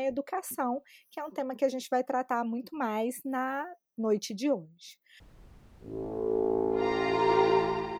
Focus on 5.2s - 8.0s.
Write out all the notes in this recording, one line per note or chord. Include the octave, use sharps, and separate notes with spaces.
A1
F4 G4 A#5